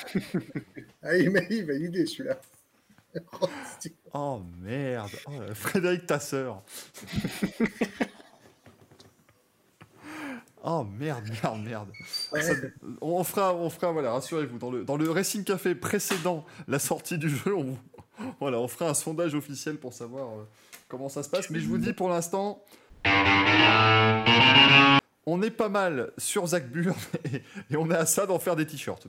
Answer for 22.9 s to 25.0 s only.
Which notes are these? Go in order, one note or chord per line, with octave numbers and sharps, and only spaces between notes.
G2
G2
G#2
A#2
A2
A#2
C3
C#3
C#3